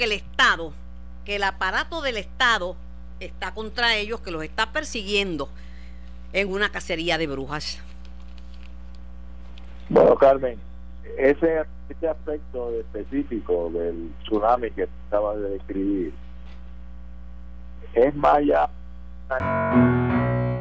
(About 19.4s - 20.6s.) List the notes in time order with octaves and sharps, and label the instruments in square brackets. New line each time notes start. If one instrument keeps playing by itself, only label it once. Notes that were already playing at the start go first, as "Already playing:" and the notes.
Already playing: [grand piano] F#1
E2 B2
B1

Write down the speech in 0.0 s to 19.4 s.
que el Estado, que el aparato del Estado está contra ellos, que los está persiguiendo en una cacería de brujas. Bueno, Carmen, ese, ese aspecto específico del tsunami que estaba de describir es más una